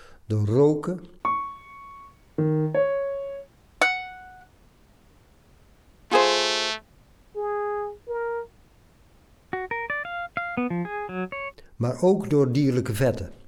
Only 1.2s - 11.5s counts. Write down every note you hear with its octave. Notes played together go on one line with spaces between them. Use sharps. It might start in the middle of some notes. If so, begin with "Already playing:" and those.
C#6
D#3
C#5
F#5
A3 F4 G#4 C5
G#4
A#4
F#4
A#4
D5
F5
F5
B3
F3
G#4
F#3
C#5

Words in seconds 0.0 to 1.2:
door roken,